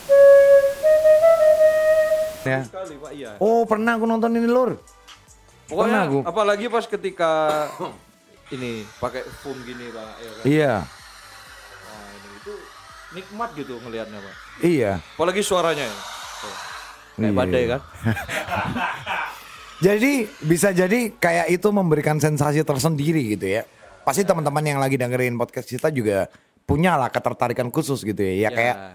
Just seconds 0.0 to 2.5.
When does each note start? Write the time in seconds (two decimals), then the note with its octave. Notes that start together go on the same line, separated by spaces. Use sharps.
0.09 C#5
0.83 D#5
1.03 D#5
1.21 E5
1.39 D#5
1.58 D#5